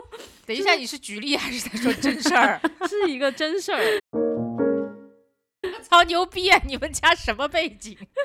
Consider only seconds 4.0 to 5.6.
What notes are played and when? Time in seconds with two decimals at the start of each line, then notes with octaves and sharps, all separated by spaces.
4.13 A#3 D#4 A#4 C#5
4.37 A#2
4.58 G#3 C#4 A#4 C#5